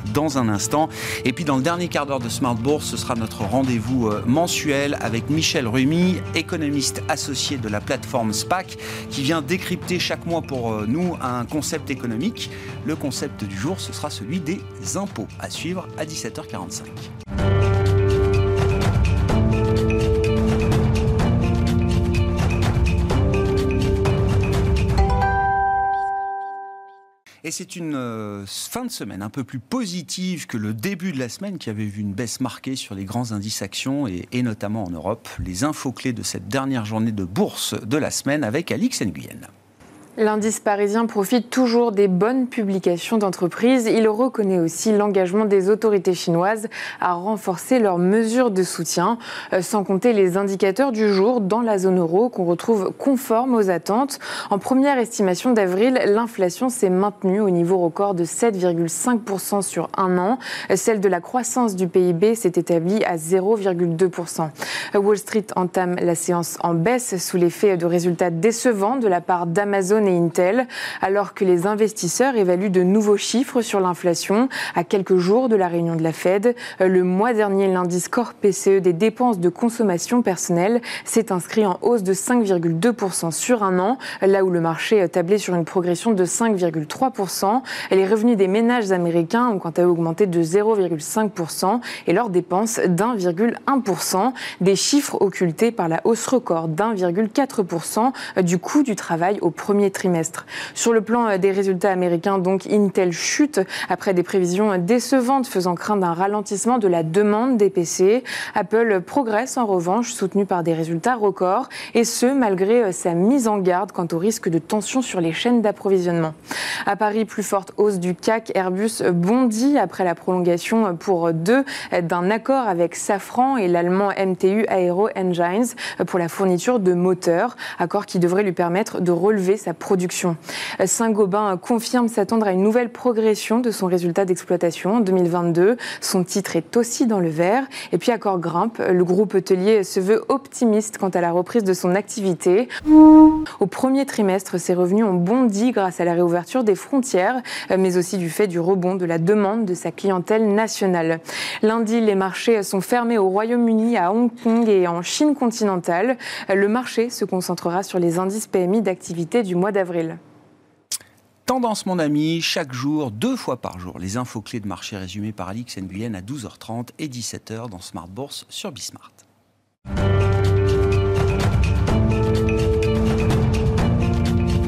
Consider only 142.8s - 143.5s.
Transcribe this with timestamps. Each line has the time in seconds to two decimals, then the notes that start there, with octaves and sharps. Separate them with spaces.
142.86 D#4